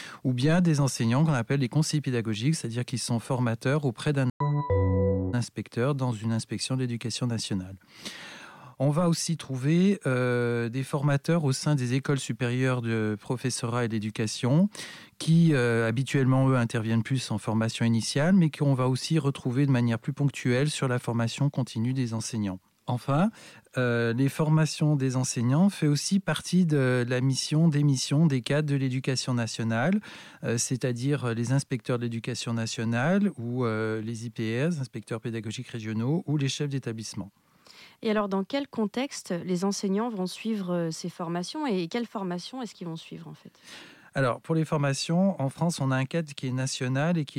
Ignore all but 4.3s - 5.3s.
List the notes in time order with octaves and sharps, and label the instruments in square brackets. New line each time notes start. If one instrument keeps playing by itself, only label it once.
[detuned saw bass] D3 [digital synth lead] B5
[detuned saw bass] F#2 [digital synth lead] B4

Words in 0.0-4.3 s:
ou bien des enseignants qu'on appelle les conseillers pédagogiques, c'est-à-dire qu'ils sont formateurs auprès d'un